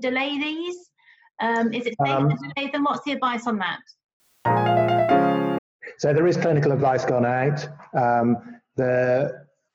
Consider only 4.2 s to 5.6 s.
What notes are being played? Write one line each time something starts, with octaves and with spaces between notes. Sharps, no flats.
A#2 F3 G#3 A#5
G#5
F5
E5
F5
E5
C#3 F3 G#3 C#4 F4 F5